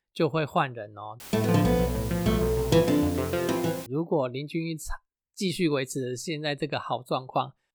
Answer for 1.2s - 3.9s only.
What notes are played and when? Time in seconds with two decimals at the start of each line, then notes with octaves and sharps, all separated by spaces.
1.33 A2 A3
1.44 B3
1.49 F3
1.54 D3
1.64 B1 B3
1.79 B1
1.95 A2
2.11 F3
2.26 B1 A3
2.41 B1
2.57 C3
2.72 E3 F3
2.87 D3 C4
3.02 F2
3.18 C3
3.33 F3
3.49 E3 C4
3.64 E3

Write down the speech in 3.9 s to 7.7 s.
如果林俊一继续维持现在这个好状况